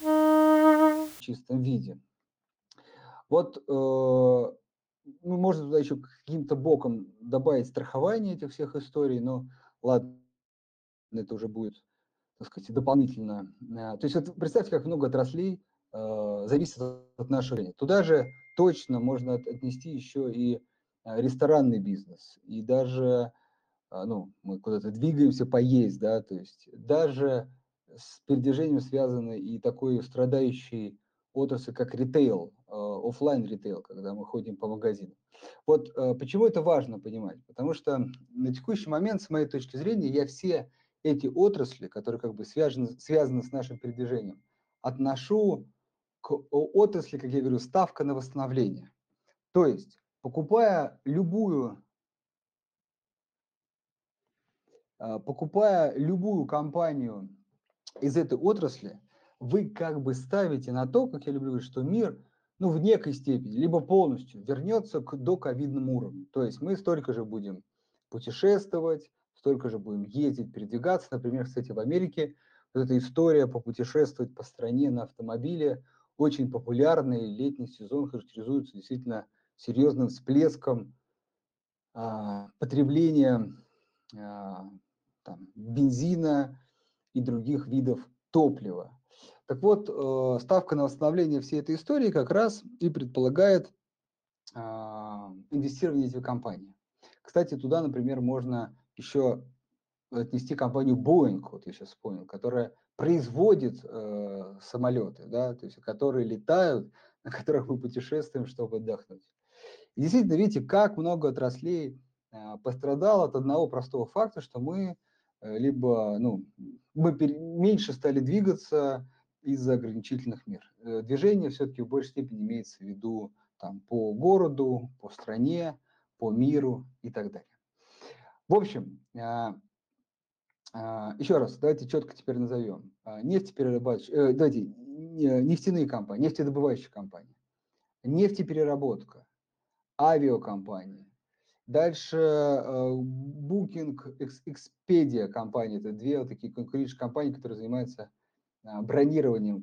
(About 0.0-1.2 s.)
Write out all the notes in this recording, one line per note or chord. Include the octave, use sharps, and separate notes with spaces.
D#4